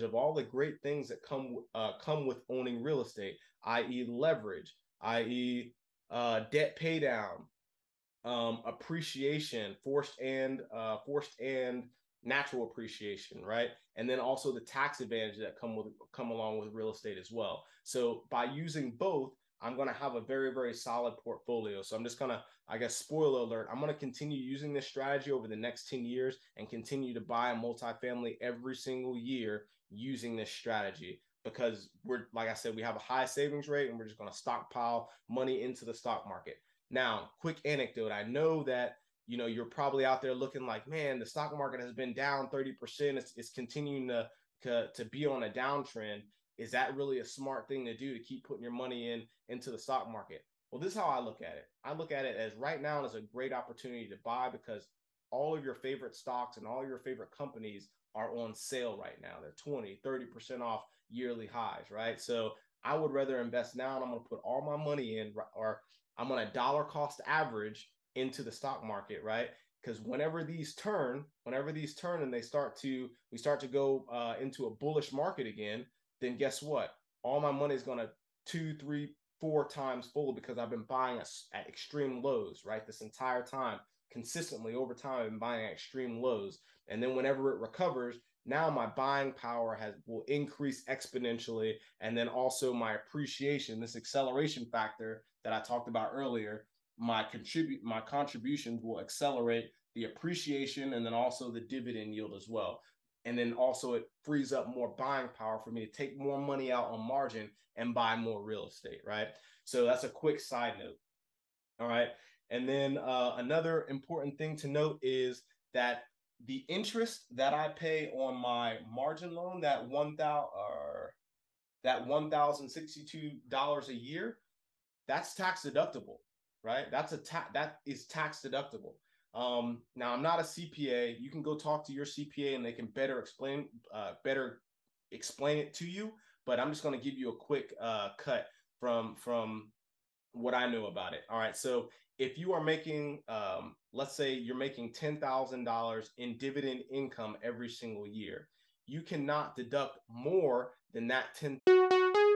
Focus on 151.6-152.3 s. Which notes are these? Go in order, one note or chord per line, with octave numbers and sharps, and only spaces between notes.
F#4
F#4
G#4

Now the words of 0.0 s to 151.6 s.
of all the great things that come uh, come with owning real estate, i.e., leverage, i.e., uh, debt pay down, um, appreciation, forced and uh, forced and natural appreciation, right? And then also the tax advantage that come with come along with real estate as well. So by using both, I'm going to have a very, very solid portfolio. So I'm just going to, I guess, spoiler alert, I'm going to continue using this strategy over the next 10 years and continue to buy a multifamily every single year using this strategy because we're, like I said, we have a high savings rate and we're just going to stockpile money into the stock market. Now, quick anecdote I know that you know, you're probably out there looking like, man, the stock market has been down 30%. It's, it's continuing to, to, to be on a downtrend. Is that really a smart thing to do to keep putting your money in into the stock market? Well, this is how I look at it. I look at it as right now is a great opportunity to buy because all of your favorite stocks and all your favorite companies are on sale right now. They're 20, 30% off yearly highs, right? So I would rather invest now and I'm going to put all my money in or I'm going to dollar cost average into the stock market, right? Because whenever these turn, whenever these turn and they start to, we start to go uh, into a bullish market again, then guess what? All my money is going to two, three, four times full because I've been buying at extreme lows, right? This entire time, consistently over time, I've been buying at extreme lows. And then whenever it recovers, now my buying power has will increase exponentially. And then also my appreciation, this acceleration factor that I talked about earlier, my contribute my contributions will accelerate the appreciation and then also the dividend yield as well. And then also it frees up more buying power for me to take more money out on margin and buy more real estate right? So that's a quick side note. All right. And then uh, another important thing to note is that the interest that i pay on my margin loan that one thousand or that one thousand sixty two dollars a year that's tax deductible right? That's a ta- that is tax deductible. Um, now I'm not a CPA. You can go talk to your CPA and they can better explain uh, better explain it to you. But I'm just going to give you a quick uh, cut from from what I know about it. All right. So if you are making, um, let's say you're making ten thousand dollars in dividend income every single year, you cannot deduct more than that ten